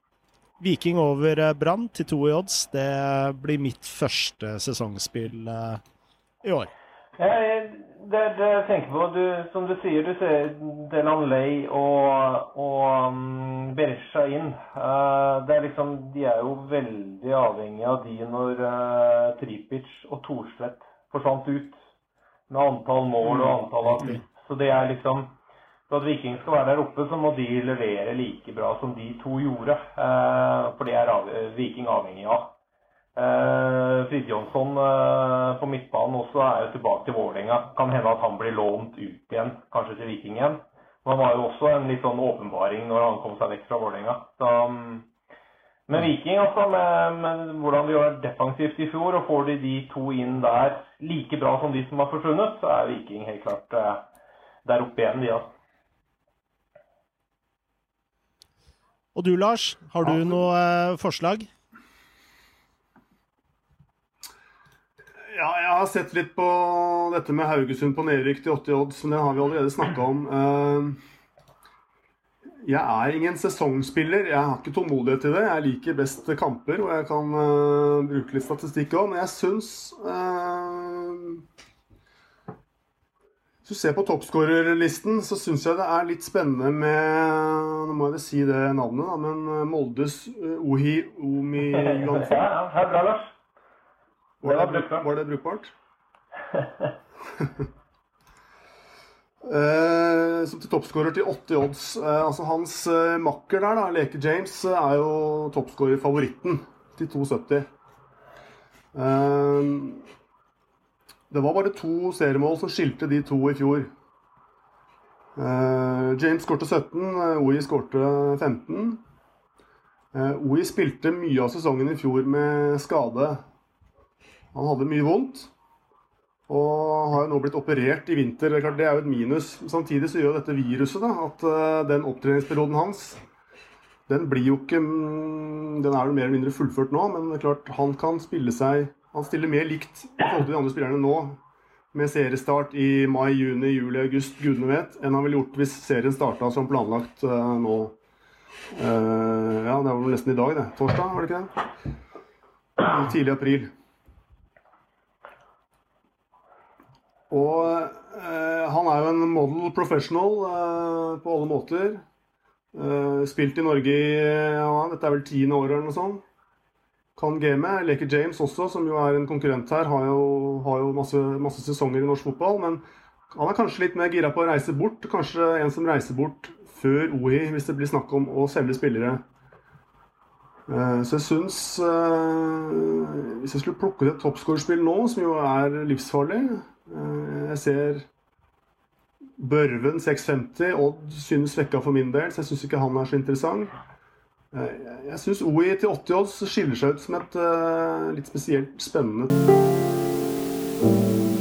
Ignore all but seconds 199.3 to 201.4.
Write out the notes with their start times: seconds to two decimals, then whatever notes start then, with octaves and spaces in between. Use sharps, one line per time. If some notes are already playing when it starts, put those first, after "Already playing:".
Already playing: C#3 F3 A3 F4
199.48 G4
200.80 A2 G3 A#3